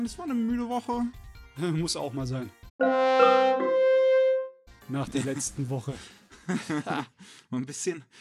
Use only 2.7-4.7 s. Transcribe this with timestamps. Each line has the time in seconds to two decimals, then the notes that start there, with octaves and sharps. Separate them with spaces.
2.81 C4 C5 F5
3.19 B4 D#6
3.60 F#4 C5